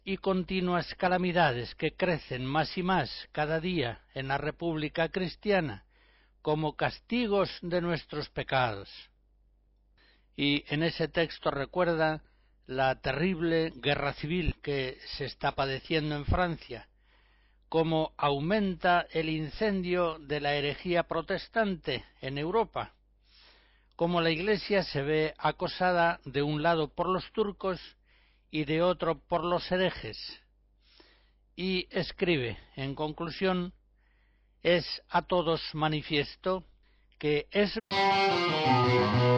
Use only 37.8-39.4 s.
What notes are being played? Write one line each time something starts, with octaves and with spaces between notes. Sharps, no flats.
G3
G3
F3
D#3
C3
B2
B2
G#2
B2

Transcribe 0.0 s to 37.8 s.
y continuas calamidades que crecen más y más cada día en la República Cristiana como castigos de nuestros pecados. Y en ese texto recuerda la terrible guerra civil que se está padeciendo en Francia, cómo aumenta el incendio de la herejía protestante en Europa, cómo la Iglesia se ve acosada de un lado por los turcos y de otro por los herejes. Y escribe, en conclusión, es a todos manifiesto que es